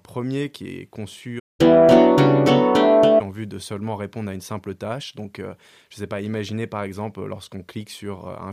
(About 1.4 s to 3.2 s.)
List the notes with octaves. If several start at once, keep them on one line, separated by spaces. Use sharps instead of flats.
E3 G3 B3
F#3 B3 D4 F#4
C#3 G3 D4 F#4
F#3 B3 F#4 A4
A3 D4 G4
A3